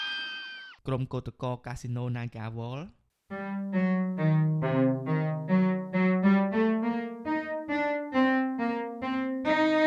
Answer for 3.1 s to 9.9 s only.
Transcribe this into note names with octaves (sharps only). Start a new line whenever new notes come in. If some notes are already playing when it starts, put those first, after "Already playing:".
G3
F#3
D#3
C3
D#3
F#3
F#3
G3
A3
A#3
D#4
D4
C4
A#3
C4
D#4